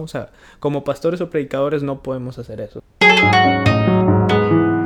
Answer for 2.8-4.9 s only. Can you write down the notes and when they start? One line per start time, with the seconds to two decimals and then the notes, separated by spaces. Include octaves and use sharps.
3.01 F#3 G#4
3.09 A4
3.17 G#4
3.22 G#2
3.33 F#4
3.44 C#4
3.65 A1 D#4
3.87 F#3
4.08 G#2
4.29 G#3 B3
4.51 E3